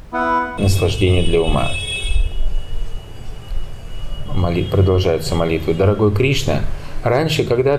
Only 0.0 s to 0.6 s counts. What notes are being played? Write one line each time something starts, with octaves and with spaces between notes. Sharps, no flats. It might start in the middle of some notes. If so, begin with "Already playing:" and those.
B3 E4 B4 F#5